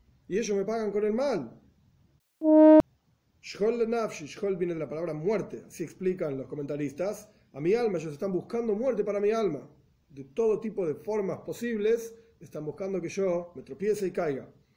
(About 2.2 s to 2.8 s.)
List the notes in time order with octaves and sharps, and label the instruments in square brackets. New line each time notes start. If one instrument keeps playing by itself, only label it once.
[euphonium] D#4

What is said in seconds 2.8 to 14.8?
Shol viene de la palabra muerte, así explican los comentaristas. A mi alma, ellos están buscando muerte para mi alma. De todo tipo de formas posibles, están buscando que yo me tropiece y caiga.